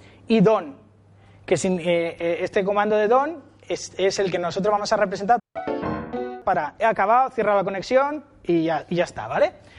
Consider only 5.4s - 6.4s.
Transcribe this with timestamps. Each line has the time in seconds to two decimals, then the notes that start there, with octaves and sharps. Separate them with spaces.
5.56 E5 F#5
5.67 C4 D4 F4 A4 C#5
5.82 F1 B1 D#3 A3 C6
5.96 D#2
6.13 B3 F#4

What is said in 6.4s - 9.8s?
para he acabado, cierra la conexión y ya está, ¿vale?